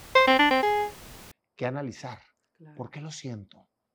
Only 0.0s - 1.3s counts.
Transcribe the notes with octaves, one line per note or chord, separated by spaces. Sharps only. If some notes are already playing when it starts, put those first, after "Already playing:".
C5
C4
D4
C4
G#4